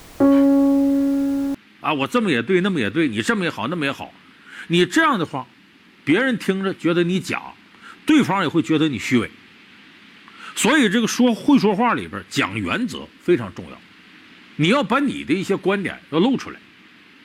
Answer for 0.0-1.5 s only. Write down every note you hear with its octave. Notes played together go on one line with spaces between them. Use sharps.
C#4